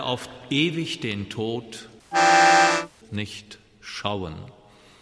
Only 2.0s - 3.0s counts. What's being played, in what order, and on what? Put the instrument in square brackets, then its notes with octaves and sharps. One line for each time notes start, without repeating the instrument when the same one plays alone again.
[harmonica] E3 F3 D4 [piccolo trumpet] G5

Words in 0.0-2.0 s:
er auf ewig den Tod